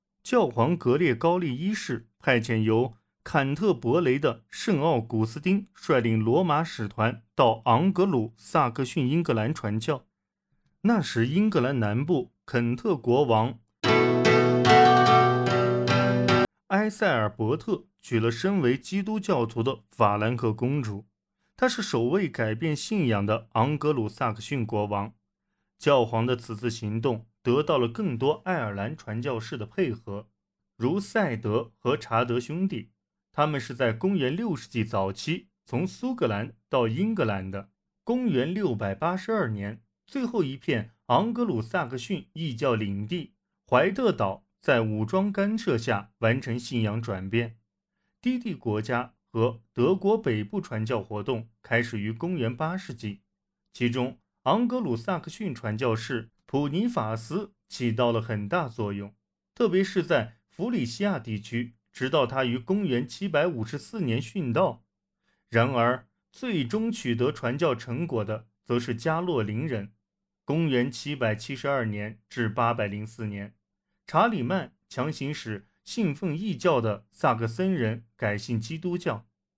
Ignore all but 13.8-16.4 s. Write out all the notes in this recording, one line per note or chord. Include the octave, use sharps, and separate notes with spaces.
B2 A3 E4
B2 A3
B2 A3 F#4
G4
F#4
B2 A3 G4
B2 G3
B2 G3
B2 G3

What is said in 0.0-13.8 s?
教皇格列高利一世派遣由坎特伯雷的圣奥古斯丁率领罗马使团到昂格鲁萨克逊英格兰传教。那时，英格兰南部肯特国王